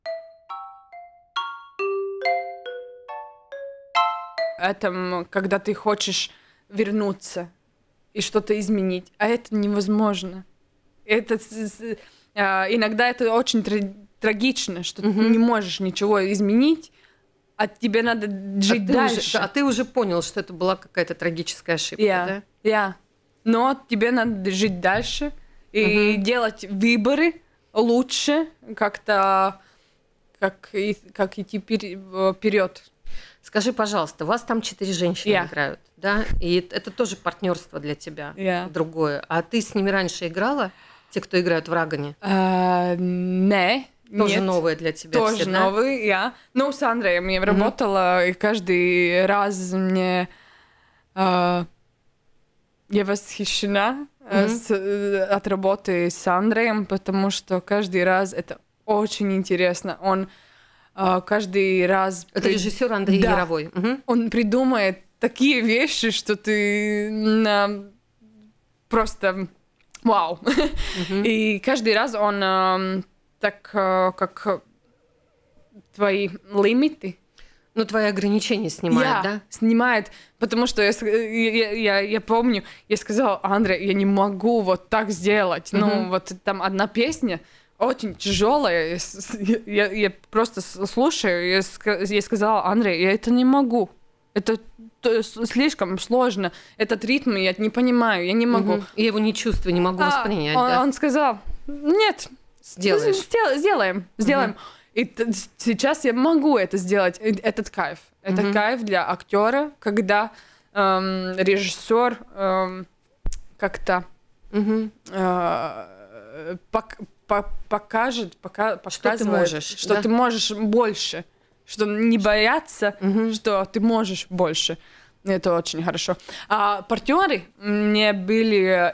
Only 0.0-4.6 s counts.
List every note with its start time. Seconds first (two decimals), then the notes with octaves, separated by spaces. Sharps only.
0.06 E5
0.49 G5 A#5 C#6 E6
0.93 F5
1.36 A#5 C#6 F6
1.79 G4
2.22 C5 F5
2.66 B4
3.09 D5 F#5 A5 C#6
3.52 C#5
3.95 F5 A5 C6 E6
4.38 E5